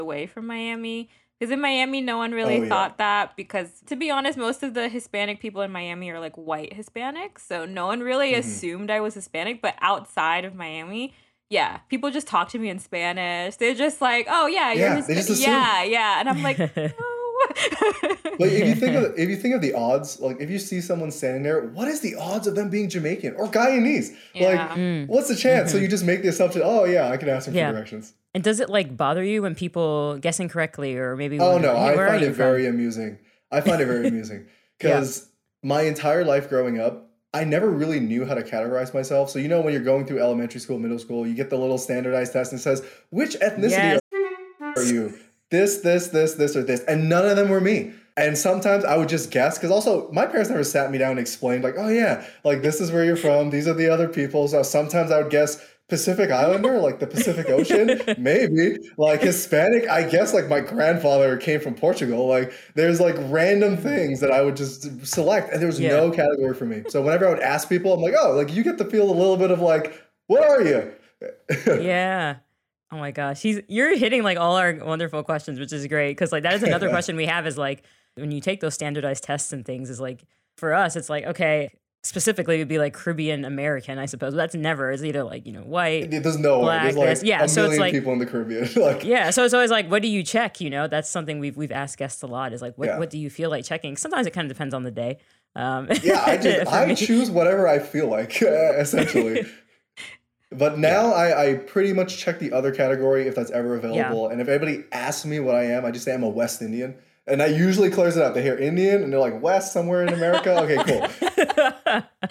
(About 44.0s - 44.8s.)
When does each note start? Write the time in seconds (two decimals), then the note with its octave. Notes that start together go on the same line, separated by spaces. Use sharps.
44.12 G4
44.22 F#4
44.60 D4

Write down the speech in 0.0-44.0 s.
away from Miami. Because in Miami, no one really oh, yeah. thought that. Because to be honest, most of the Hispanic people in Miami are like white Hispanics. So no one really mm-hmm. assumed I was Hispanic. But outside of Miami, yeah, people just talk to me in Spanish. They're just like, oh, yeah, yeah, you're Hispanic. Yeah, yeah. And I'm like, oh like if you think of if you think of the odds, like if you see someone standing there, what is the odds of them being Jamaican or Guyanese? Yeah. Like, mm. what's the chance? Mm-hmm. So you just make the assumption, oh yeah, I can ask them yeah. for directions. And does it like bother you when people guess incorrectly or maybe? Oh no, I find it very amusing. I find it very amusing because yeah. my entire life growing up, I never really knew how to categorize myself. So you know when you're going through elementary school, middle school, you get the little standardized test and says, "Which ethnicity yes.